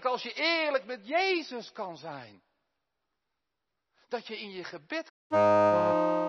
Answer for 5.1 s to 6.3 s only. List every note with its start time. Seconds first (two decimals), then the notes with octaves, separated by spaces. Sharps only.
5.32 G#2 D#4
5.72 F3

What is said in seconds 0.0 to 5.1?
als je eerlijk met Jezus kan zijn? Dat je in je gebed